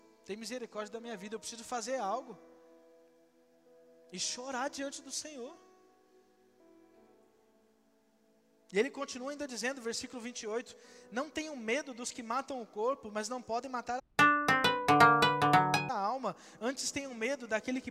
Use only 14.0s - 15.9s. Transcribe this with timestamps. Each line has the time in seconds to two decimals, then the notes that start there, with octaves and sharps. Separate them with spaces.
14.19 D4
14.48 C4
14.64 B4
14.88 D3
15.00 A#3
15.22 B4
15.42 D3
15.53 F#3
15.74 G#5